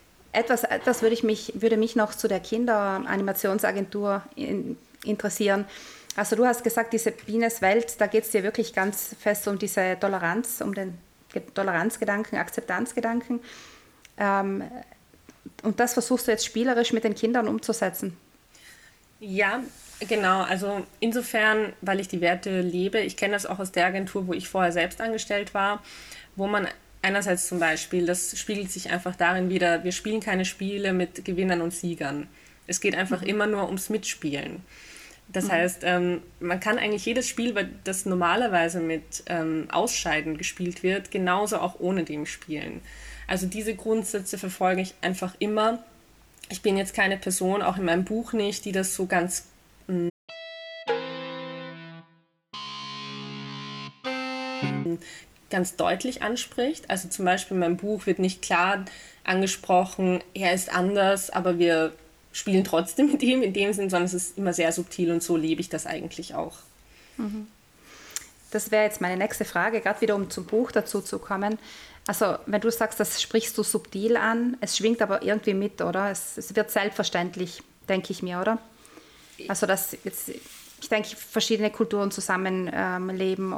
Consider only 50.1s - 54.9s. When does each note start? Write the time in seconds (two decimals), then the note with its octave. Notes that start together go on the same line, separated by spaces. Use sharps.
50.29 E5
50.88 E3 C4 A#4 G#5
52.54 C#3 G#3
54.04 B3 C4 A5
54.63 C#3 G#3 F4 F#4 C5 F#5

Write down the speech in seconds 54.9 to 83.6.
ganz deutlich anspricht. Also zum Beispiel in meinem Buch wird nicht klar angesprochen, er ist anders, aber wir spielen trotzdem mit ihm in dem Sinn, sondern es ist immer sehr subtil und so lebe ich das eigentlich auch. Mhm. Das wäre jetzt meine nächste Frage, gerade wieder um zum Buch dazu zu kommen. Also wenn du sagst, das sprichst du subtil an, es schwingt aber irgendwie mit, oder? Es, es wird selbstverständlich, denke ich mir, oder? Also dass jetzt, ich denke, verschiedene Kulturen zusammenleben ähm,